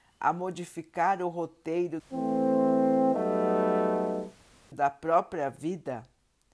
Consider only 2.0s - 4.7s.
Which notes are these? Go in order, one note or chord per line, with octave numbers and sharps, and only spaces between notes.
E3 A3 C4
F#3 G3 A3 B3 D#4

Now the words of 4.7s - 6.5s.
da própria vida,